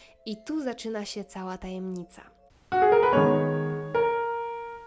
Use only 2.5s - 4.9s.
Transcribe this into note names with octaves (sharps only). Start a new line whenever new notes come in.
F#4
G#4
A#4
B4
D#3 G#3 B3 C#5
A#4